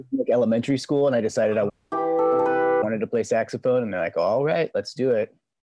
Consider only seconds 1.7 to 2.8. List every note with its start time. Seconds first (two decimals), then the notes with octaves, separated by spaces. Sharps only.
1.92 E3 G4
2.19 A4
2.32 C3
2.39 A4
2.46 B4